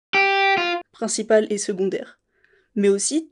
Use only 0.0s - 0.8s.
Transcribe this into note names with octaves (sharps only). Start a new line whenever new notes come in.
G4
F4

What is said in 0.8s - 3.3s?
principales et secondaires, mais aussi